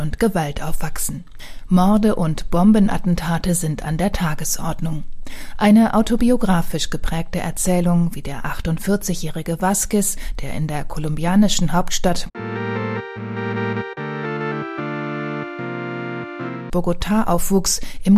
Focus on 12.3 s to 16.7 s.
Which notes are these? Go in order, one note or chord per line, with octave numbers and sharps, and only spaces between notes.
A2 G3 A#3 F4 A4
G4 A#4
A4 C5
G4 A#4
A2 G3 A#3
G4 A#4
G4 A#4
G4 A#4
D3 A3 G4 A#4
F4 A4
A4
E4 G4
D3 A3 D4 F4
C3 F3 A#3
C3 F3 A#3 C4 E4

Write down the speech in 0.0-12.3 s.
und Gewalt aufwachsen. Morde und Bombenattentate sind an der Tagesordnung. Eine autobiografisch geprägte Erzählung, wie der 48-jährige Vasquez, der in der kolumbianischen Hauptstadt